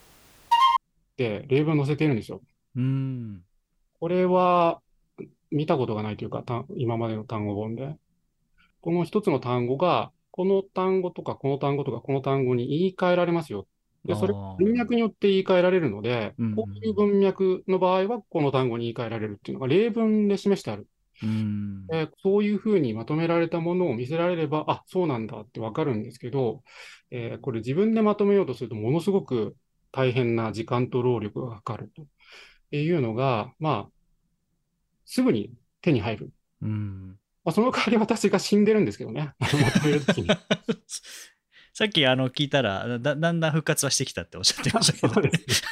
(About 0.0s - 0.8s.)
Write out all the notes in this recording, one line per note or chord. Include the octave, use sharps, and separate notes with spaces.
A#5
C6